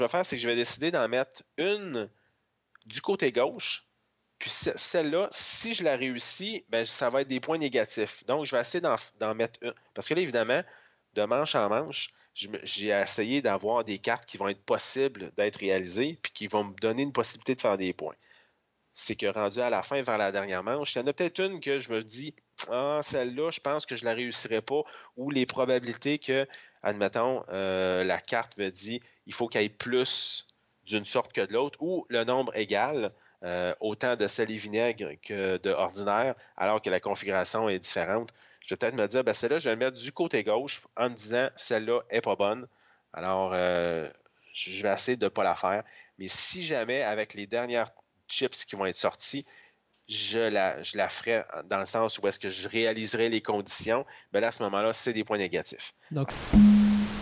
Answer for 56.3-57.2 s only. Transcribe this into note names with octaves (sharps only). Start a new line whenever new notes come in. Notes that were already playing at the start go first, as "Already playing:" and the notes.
G#3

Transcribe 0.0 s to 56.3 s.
vais faire, c'est que je vais décider d'en mettre une du côté gauche puis celle-là, si je la réussis, ben, ça va être des points négatifs. Donc, je vais essayer d'en mettre une. Parce que là, évidemment, de manche en manche, j'ai essayé d'avoir des cartes qui vont être possibles d'être réalisées, puis qui vont me donner une possibilité de faire des points. C'est que rendu à la fin, vers la dernière manche, il y en a peut-être une que je me dis, ah, celle-là, je pense que je la réussirai pas, ou les probabilités que, admettons, euh, la carte me dit, il faut qu'il y ait plus d'une sorte que de l'autre, ou le nombre égal, euh, autant de sel vinaigre que de ordinaire, alors que la configuration est différente. Je vais peut-être me dire, ben celle-là, je vais la mettre du côté gauche en me disant, celle-là est pas bonne. Alors, euh, je vais essayer de ne pas la faire. Mais si jamais, avec les dernières chips qui vont être sorties, je la, je la ferai dans le sens où est-ce que je réaliserai les conditions, ben là, à ce moment-là, c'est des points négatifs. Donc,